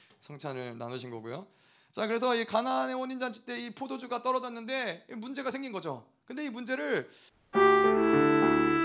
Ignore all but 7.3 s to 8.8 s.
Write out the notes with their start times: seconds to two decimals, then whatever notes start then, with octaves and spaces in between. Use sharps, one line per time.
7.54 D2 G4
7.84 A3
7.98 E4
8.13 D3
8.42 D2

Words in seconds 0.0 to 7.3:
성찬을 나누신 거고요. 자 그래서 이 가나안의 혼인 잔치 때 이 포도주가 떨어졌는데 문제가 생긴 거죠. 근데 이 문제를